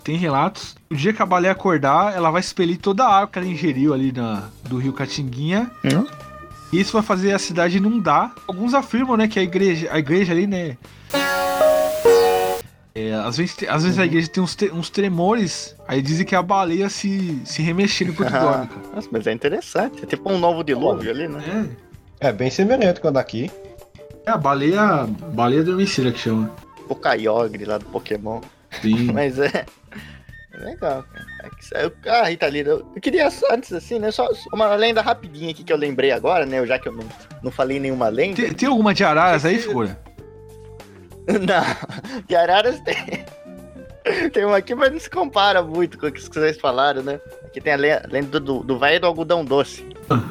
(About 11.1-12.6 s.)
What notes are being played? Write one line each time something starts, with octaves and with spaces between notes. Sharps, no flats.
F#3 C#4
D#5
F#2 F#4 A#4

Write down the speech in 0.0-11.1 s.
tem relatos. O dia que a baleia acordar, ela vai expelir toda a água que ela ingeriu ali na, do rio Catinguinha. Hum? E isso vai fazer a cidade inundar. Alguns afirmam, né, que a igreja, a igreja ali, né?